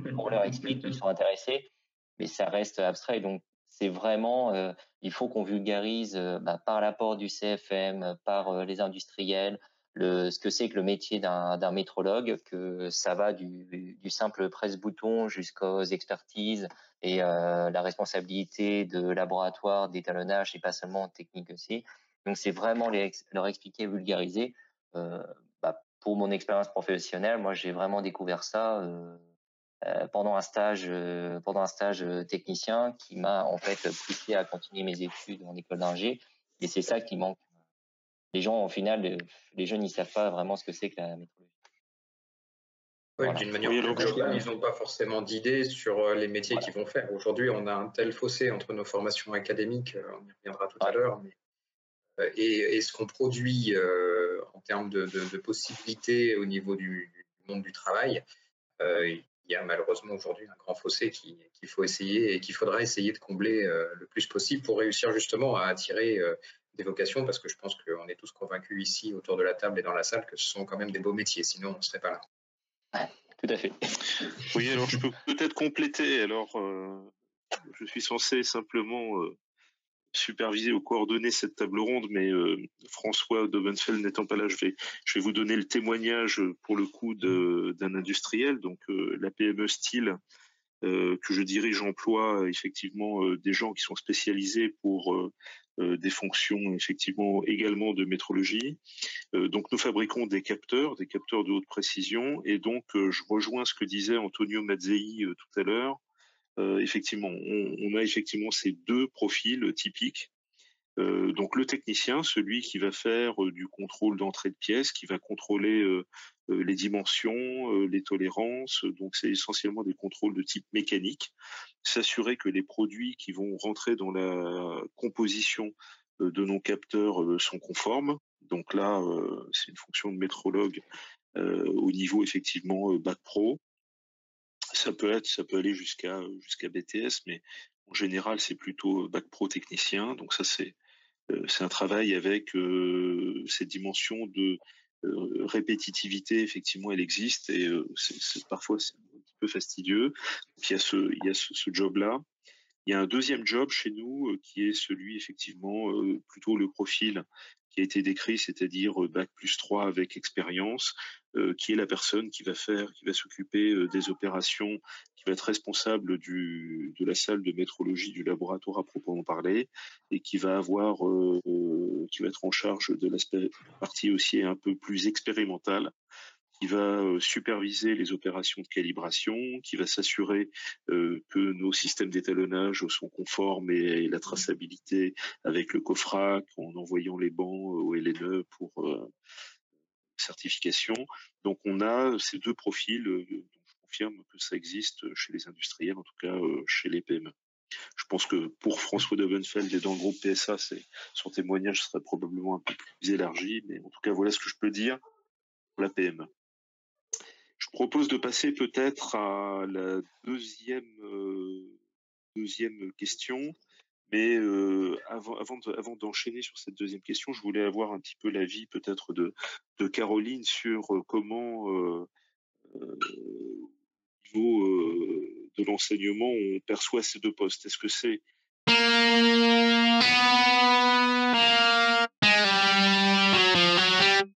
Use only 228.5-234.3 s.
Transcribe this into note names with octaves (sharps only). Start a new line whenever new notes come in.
A#3
B3
A#3
G#3
G3
F#3
F3
F#3
G3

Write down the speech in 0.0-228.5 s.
on leur explique, ils sont intéressés, mais ça reste abstrait. Donc c'est vraiment, il faut qu'on vulgarise bah, par l'apport du CFM, par les industriels, le, ce que c'est que le métier d'un métrologue, que ça va du, du simple presse-bouton jusqu'aux expertises et euh, la responsabilité de laboratoire, d'étalonnage et pas seulement technique aussi. Donc c'est vraiment leur expliquer, vulgariser. Euh, bah, pour mon expérience professionnelle, moi j'ai vraiment découvert ça euh, euh pendant un stage, euh, pendant un stage technicien qui m'a en fait poussé à continuer mes études en école d'ingé. Et c'est ça qui manque les gens, au final, les jeunes, ils savent pas vraiment ce que c'est que la métrologie. Oui, d'une manière plus globale, ils n'ont pas forcément d'idées sur euh, les métiers qu'ils vont faire. Aujourd'hui, on a un tel fossé entre nos formations académiques, euh, on y reviendra tout à l'heure, euh, et, ce qu'on produit en termes de, possibilités au niveau du, monde du travail. il y a malheureusement aujourd'hui un grand fossé qu'il faut essayer et qu'il faudra essayer de combler le plus possible pour réussir justement à attirer des vocations parce que je pense qu'on est tous convaincus ici autour de la table et dans la salle que ce sont quand même des beaux métiers, sinon on ne serait pas là. tout à fait. Oui, alors je peux peut-être compléter. Alors, euh, je suis censé simplement euh, superviser ou coordonner cette table ronde, mais euh, François Dovenfeld n'étant pas là, je vais, je vais vous donner le témoignage pour le coup d'un industriel, donc la PME Style euh, que je dirige emploie effectivement euh, des gens qui sont spécialisés pour euh, des fonctions effectivement également de métrologie. donc nous fabriquons des capteurs, des capteurs de haute précision, et donc je rejoins ce que disait Antonio Mazzei tout à l'heure. effectivement, on, on, a effectivement ces deux profils typiques euh, donc le technicien, celui qui va faire euh, du contrôle d'entrée de pièces, qui va contrôler euh, les dimensions, les tolérances. Donc c'est essentiellement des contrôles de type mécanique. S'assurer que les produits qui vont rentrer dans la composition de nos capteurs sont conformes. Donc là, c'est une fonction de métrologue au niveau effectivement bac pro. Ça peut être, ça peut aller jusqu'à jusqu'à BTS, mais en général, c'est plutôt bac pro technicien. Donc ça, c'est euh, c'est un travail avec euh, cette dimension de euh, répétitivité. Effectivement, elle existe et c'est parfois c'est un petit peu fastidieux. Il y a ce, ce, ce job-là. Il y a un deuxième job chez nous qui est celui effectivement plutôt le profil qui a été décrit, c'est-à-dire euh, bac plus 3 avec expérience, euh, qui est la personne qui va faire, qui va s'occuper euh, des opérations, qui va être responsable du, de la salle de métrologie du laboratoire à proprement parler, et qui va avoir, qui va être en charge de l'aspect partie aussi un peu plus expérimentale, qui va euh, superviser les opérations de calibration, qui va s'assurer euh, que nos systèmes d'étalonnage sont conformes et, la traçabilité avec le COFRAC en envoyant les bancs au LNE pour euh, certification. Donc on a ces deux profils, donc je confirme que ça existe chez les industriels, en tout cas chez les PME. Je pense que pour François Dovenfeld et dans le groupe PSA, son témoignage serait probablement un peu plus élargi, mais en tout cas voilà ce que je peux dire pour la PME. Je propose de passer peut-être à la deuxième euh, deuxième question. Mais euh, avant, avant, avant d'enchaîner sur cette deuxième question, je voulais avoir un petit peu l'avis peut-être de, de Caroline sur euh, comment, euh, euh, au niveau de l'enseignement, on perçoit ces deux postes. Est-ce que c'est